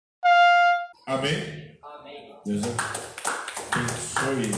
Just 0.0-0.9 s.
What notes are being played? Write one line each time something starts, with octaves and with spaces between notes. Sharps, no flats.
F5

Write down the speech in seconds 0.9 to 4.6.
Amém? Amém. Deus abençoe.